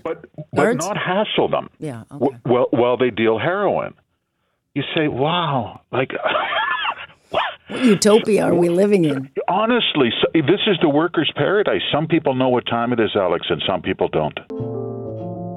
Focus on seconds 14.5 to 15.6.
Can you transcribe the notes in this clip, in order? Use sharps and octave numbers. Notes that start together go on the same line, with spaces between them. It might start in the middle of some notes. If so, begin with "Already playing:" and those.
Already playing: A3 C4
A#2
G4
A3
A2
F3
F3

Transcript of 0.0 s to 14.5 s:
but but not hassle them. Yeah, w- Well, while they deal heroin, you say, "Wow!" Like, What utopia are we living in? honestly, this is the workers' paradise. Some people know what time it is, Alex, and some people don't.